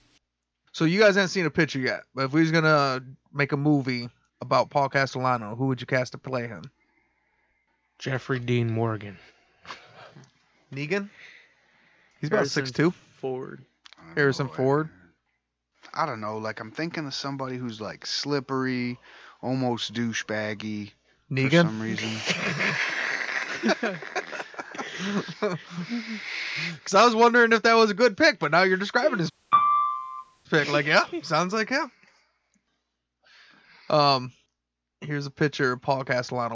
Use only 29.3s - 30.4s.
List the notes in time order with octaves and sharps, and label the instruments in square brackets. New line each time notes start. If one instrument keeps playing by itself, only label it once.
[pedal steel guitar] C6 D6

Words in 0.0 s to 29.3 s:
So you guys haven't seen a picture yet, but if we was gonna make a movie about Paul Castellano, who would you cast to play him? Jeffrey Dean Morgan. Negan. He's about six two. Ford. Harrison oh, know, Ford. I don't know. Like I'm thinking of somebody who's like slippery, almost douchebaggy for some reason. Because I was wondering if that was a good pick, but now you're describing his